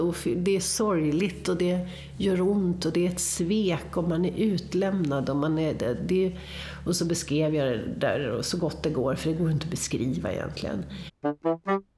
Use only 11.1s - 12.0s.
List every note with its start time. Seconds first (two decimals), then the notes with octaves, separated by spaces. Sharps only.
11.23 D3
11.45 E3
11.67 G3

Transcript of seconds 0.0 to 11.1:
Och det är sorgligt och det gör ont och det är ett svek och man är utlämnad. Och, man är, det, det, och så beskrev jag det där så gott det går, för det går inte att beskriva egentligen.